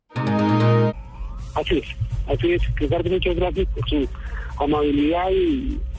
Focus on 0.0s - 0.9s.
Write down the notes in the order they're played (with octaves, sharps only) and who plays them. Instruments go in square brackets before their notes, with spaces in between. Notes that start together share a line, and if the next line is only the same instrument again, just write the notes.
[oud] C3 [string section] G#3 D#4 A#4
[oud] G#2
G#2
A#2
A#2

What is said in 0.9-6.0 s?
Así es. Así es, Ricardo, muchas gracias por su amabilidad y